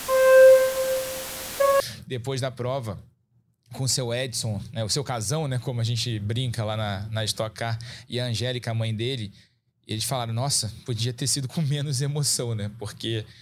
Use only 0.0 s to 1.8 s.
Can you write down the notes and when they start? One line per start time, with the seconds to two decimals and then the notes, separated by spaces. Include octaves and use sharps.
0.08 C5
1.60 C#5